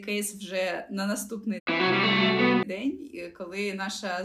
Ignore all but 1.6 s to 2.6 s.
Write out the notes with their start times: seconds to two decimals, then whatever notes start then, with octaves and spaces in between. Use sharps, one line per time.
1.68 E3 C4
1.80 F#3
1.85 C3
1.92 G3
2.03 G3 A3
2.20 F#4
2.38 B3 A4